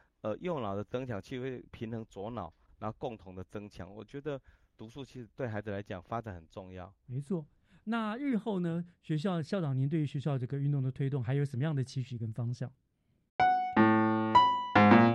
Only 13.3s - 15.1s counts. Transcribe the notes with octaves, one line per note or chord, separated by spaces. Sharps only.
F#5
A2
B5
G#2
A#2